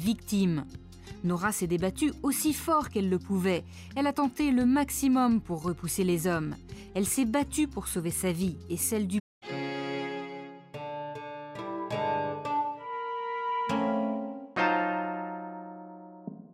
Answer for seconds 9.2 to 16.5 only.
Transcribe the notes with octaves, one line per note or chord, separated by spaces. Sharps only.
C#3 F3 G#4
D3
D3
G3 E4
G2 D3 G#3
D4
A#4 B5
A3 A#3 C4 C#4
F#3 D#4 F4 C5 A5 A#5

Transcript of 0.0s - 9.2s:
victimes. Nora s'est débattue aussi fort qu'elle le pouvait. Elle a tenté le maximum pour repousser les hommes. Elle s'est battue pour sauver sa vie et celle du